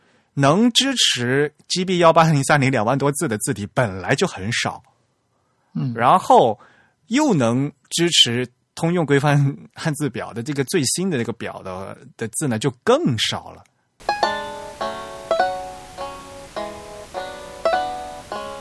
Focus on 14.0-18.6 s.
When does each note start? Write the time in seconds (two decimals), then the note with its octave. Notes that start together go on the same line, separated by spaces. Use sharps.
14.09 G#5
14.23 G#3 D4 A5
14.81 F#3 A3 C#4
15.31 E5
15.39 F#3 C#4 F#5
15.98 F#3 C#4
16.56 E3 G#3
17.14 F#3 B3 D4
17.65 E5
17.73 E3 B3 D4 F#5
18.32 G#3 C#4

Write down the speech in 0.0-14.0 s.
能支持 GB 幺八零三零两万多字的字体本来就很少，嗯，然后又能支持通用规范汉字表的这个最新的这个表的的字呢，就更少了。